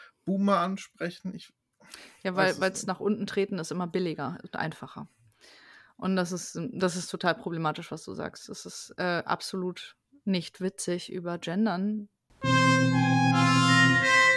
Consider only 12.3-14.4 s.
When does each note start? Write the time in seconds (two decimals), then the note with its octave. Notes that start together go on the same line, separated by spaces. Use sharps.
12.44 B2 E3 C4 C5
12.94 G5 G#5
13.33 F4 E6
13.68 A#6
14.02 C5 B6